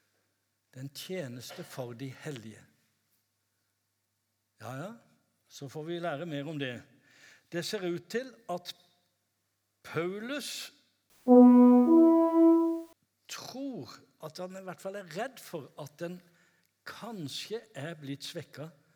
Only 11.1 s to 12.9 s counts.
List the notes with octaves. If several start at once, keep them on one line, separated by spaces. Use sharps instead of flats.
B3
E4